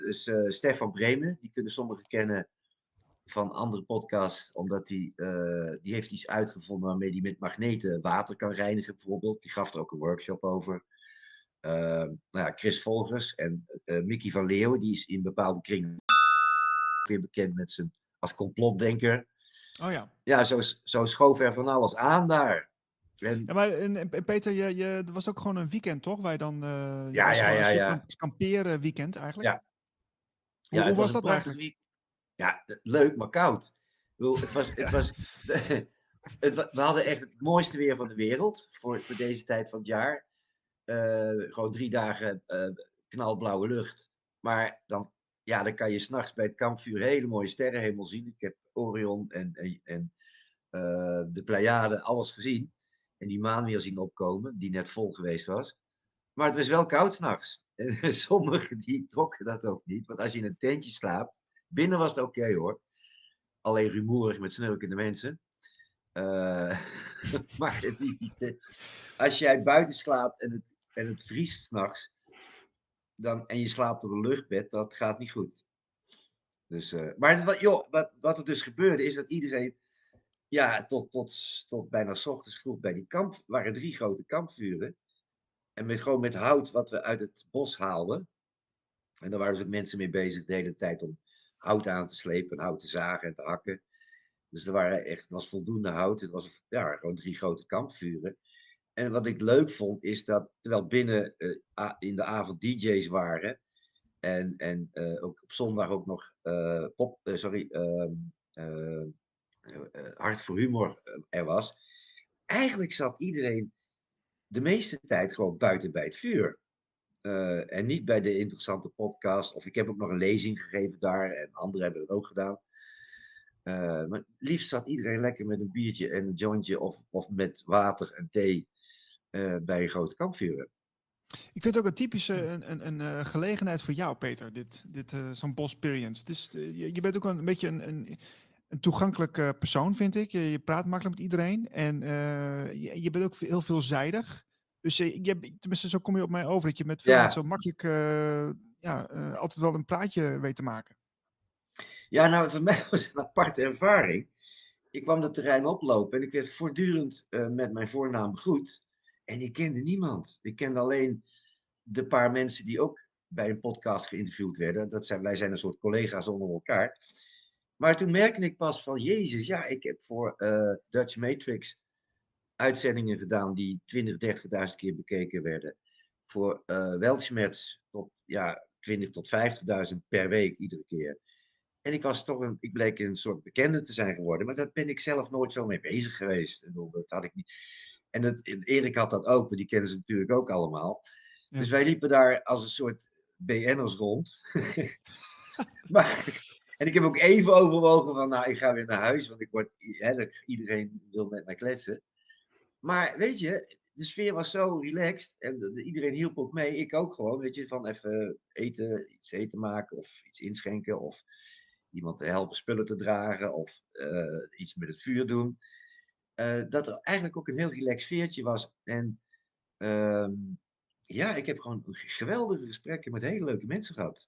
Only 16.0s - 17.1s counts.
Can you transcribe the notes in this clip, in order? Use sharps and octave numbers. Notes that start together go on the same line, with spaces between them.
D#6 E6 F#6 E7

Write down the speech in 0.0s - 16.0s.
Dus Stefan Bremen, die kunnen sommigen kennen van andere podcasts, omdat hij uh, die heeft iets uitgevonden waarmee hij met magneten water kan reinigen, bijvoorbeeld. Die gaf er ook een workshop over. Uh, nou ja, Chris Volgers en uh, Mickey van Leeuwen, die is in bepaalde kringen